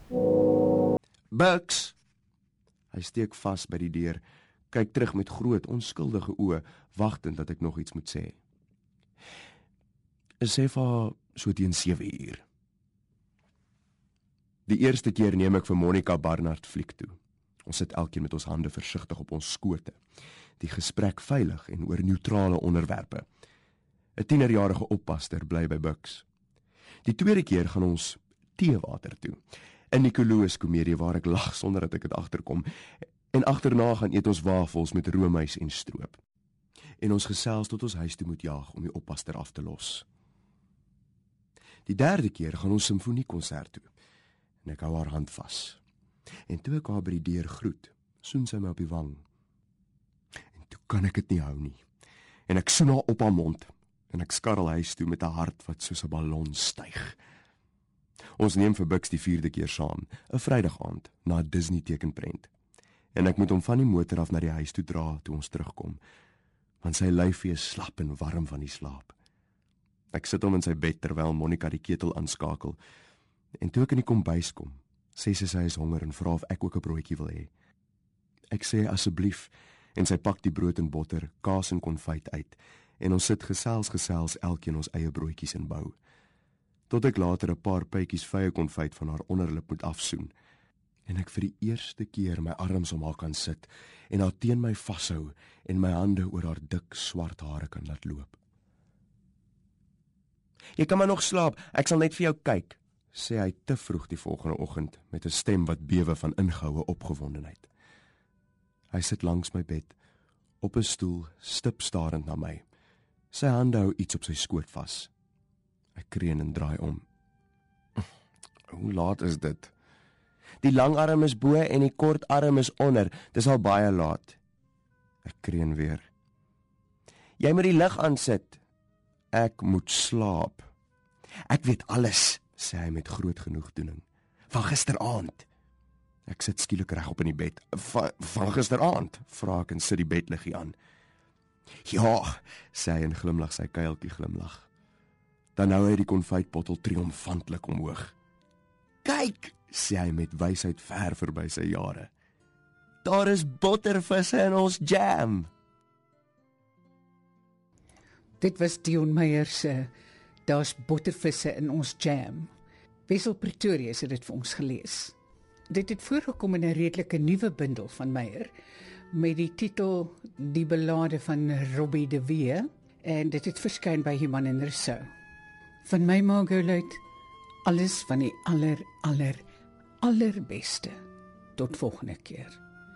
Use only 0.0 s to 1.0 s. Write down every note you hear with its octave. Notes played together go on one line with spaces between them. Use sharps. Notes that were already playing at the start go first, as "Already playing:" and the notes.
G#2 D#3 F#3 B3